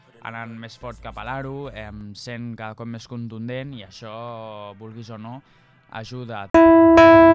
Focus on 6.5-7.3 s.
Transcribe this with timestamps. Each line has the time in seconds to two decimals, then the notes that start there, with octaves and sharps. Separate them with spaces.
6.54 E4
6.98 E4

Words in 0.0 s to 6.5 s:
anant més fort cap a l'aro, eh, sent cada cop més contundent i això, vulguis o no, ajuda.